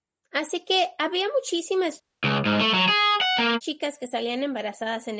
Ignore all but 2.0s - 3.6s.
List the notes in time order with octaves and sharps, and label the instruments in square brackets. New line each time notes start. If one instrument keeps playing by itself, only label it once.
[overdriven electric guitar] C#2
G#2
A3
F#3
G#4
F#5
A#3